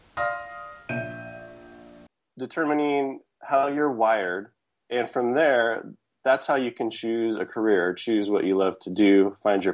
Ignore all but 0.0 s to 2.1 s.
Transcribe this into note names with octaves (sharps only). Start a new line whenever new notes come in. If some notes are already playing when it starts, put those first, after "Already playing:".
D5 F5 C6 D#6 F6 A#6
A#1 E5 G6 D#7